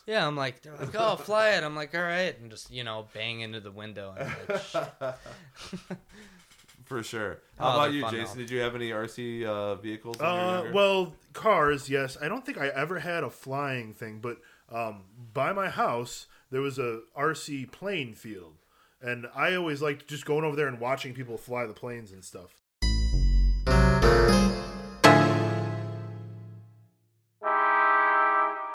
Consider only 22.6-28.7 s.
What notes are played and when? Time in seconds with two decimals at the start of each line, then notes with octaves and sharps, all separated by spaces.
22.82 A1 B5
23.13 F#1
23.67 A#1 C3 F#3
24.02 G#1 A#2 C#3 A3
24.28 G3 G#4 C5
25.04 A2 D3 F3 G#4 E5
27.43 G#3 D#4 E4 G4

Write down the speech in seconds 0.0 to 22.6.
Yeah, I'm like, they're like, oh, fly it. I'm like, all right, and just you know bang into the window. And I'm like, "Shh." For sure. Oh, How about you, Jason? though. Did you have any RC uh, vehicles? when you were Uh, younger? well, cars, yes. I don't think I ever had a flying thing, but um, by my house there was a RC plane field, and I always liked just going over there and watching people fly the planes and stuff.